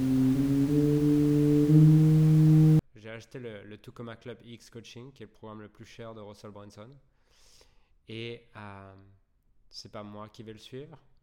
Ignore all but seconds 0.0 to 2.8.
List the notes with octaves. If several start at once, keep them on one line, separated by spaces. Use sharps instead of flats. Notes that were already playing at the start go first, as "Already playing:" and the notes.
Already playing: C3
C#3
D3
D3
D#3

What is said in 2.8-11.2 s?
J'ai acheté le, le Club X Coaching, qui est le programme le plus cher de Russell Brunson. Et euh, c'est pas moi qui vais le suivre.